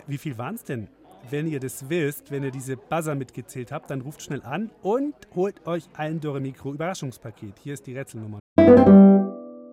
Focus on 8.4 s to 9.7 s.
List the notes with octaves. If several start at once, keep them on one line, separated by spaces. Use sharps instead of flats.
E4
B3
C4
G3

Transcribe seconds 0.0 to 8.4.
wie viel waren es denn? Wenn ihr das wisst, wenn ihr diese Buzzer mitgezählt habt, dann ruft schnell an und holt euch ein Doremikro Überraschungspaket. Hier ist die Rätselnummer